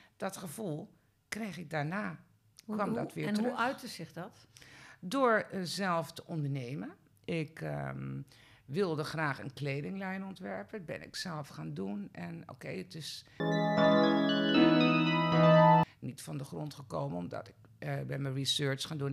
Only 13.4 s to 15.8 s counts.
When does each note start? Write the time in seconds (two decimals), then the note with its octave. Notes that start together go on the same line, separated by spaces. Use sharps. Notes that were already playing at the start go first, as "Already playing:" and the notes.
Already playing: E3 G#3 C#4 A6
13.52 B6
13.77 E3 G#3 C#4 A6
13.84 B6
13.92 A6
14.03 G#6
14.29 F#6
14.49 F#6
14.54 E3 B3 D#4 E6
14.80 D#6
15.06 B5
15.32 E3 B3 D#4 B5
15.43 A5
15.54 B5